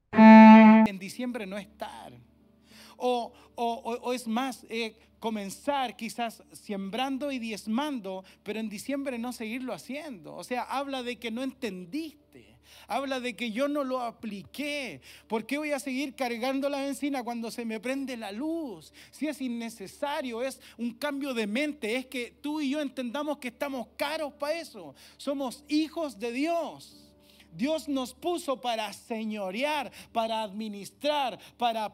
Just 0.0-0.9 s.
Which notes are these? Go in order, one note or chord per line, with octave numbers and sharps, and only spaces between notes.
A3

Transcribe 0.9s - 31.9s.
en diciembre no estar. O, o, es más, eh, comenzar quizás sembrando y diezmando, pero en diciembre no seguirlo haciendo. O sea, habla de que no entendiste. Habla de que yo no lo apliqué. ¿Por qué voy a seguir cargando la benzina cuando se me prende la luz? Si es innecesario, es un cambio de mente. Es que tú y yo entendamos que estamos caros para eso. Somos hijos de Dios. Dios nos puso para señorear, para administrar, para